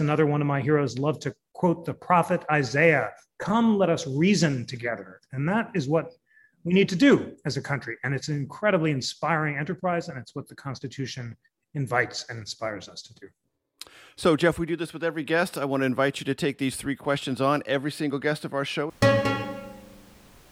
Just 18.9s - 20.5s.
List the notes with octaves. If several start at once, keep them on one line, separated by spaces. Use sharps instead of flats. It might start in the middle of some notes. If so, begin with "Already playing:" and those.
C#4
C#4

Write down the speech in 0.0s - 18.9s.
another one of my heroes, loved to quote the prophet Isaiah Come, let us reason together. And that is what we need to do as a country. And it's an incredibly inspiring enterprise, and it's what the Constitution invites and inspires us to do. So, Jeff, we do this with every guest. I want to invite you to take these three questions on. Every single guest of our show